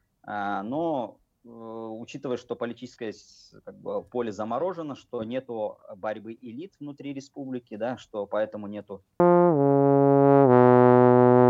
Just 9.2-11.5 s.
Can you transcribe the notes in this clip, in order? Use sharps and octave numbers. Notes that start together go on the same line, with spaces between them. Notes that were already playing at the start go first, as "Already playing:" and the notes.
Already playing: F3
C#3
B2